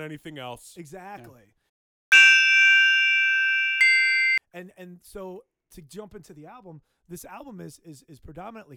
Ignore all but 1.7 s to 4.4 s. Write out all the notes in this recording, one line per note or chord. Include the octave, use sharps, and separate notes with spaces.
G6 D7 E7 F7
C7